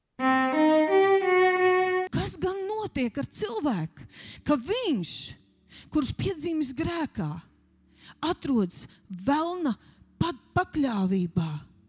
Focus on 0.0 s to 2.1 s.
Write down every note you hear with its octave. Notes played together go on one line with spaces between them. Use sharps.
C4
D#4
G4
F#4
F#4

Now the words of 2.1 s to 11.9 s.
kas gan notiek ar cilvēku? Ka viņš, kurš piedzīmis grēkā, atrodas vēlna pakļāvībā